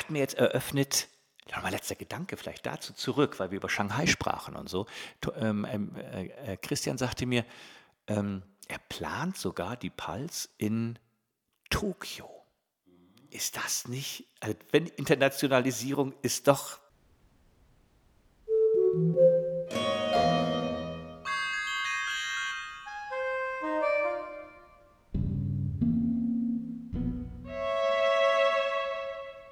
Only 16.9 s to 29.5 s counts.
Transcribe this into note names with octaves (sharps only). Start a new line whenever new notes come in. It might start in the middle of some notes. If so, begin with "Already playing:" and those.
A4
F#4
E3
C5
D#2 G#2 C#5 D#5
E2 F5
C#6 D#6 G6 G#6 C7
G#6
G7
G6 A#6 D#7
F6 G#6 E7 F#7 G7
F6
G#5
C5
D#4
D5
F4
E2 G2 C#3 G3
E3 A#3 C4 C#4
E1 A#1 C3 B3
C#5 E5